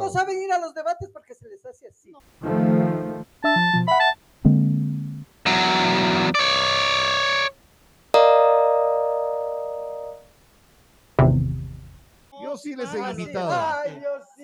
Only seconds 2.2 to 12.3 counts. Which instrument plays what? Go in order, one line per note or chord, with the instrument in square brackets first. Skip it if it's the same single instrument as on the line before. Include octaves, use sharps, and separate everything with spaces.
[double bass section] D#3 F3 A3
[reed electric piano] D4 E5 E6 [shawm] A5
[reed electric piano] F3
B2 F3
[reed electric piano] E5 F#5 [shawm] B5
[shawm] A5
[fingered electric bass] D3 G#3 A#3 C4
[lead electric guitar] E2 F#3
C#5 D5
[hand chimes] A#4 D5 D#5 F5 A#5 D#6
[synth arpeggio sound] G#1 E2 C3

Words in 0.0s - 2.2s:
no saben ir a los debates porque se les hace así.